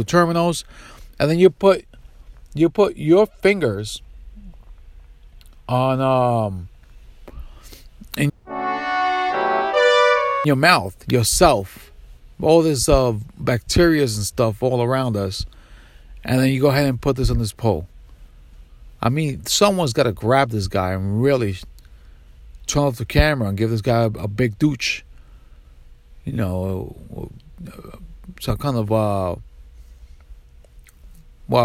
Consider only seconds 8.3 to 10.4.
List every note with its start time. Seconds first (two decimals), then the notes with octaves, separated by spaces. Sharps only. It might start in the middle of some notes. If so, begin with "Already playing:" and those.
8.48 D3 A3 C#4 D4 F#4
9.31 B2 F#3 A3 C#4 E4 G4
9.72 B4 D5
10.14 C#5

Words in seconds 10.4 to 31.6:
your mouth yourself all this uh bacterias and stuff all around us and then you go ahead and put this on this pole. I mean, someone's got to grab this guy and really turn off the camera and give this guy a, a big douche. You know, some kind of uh, well,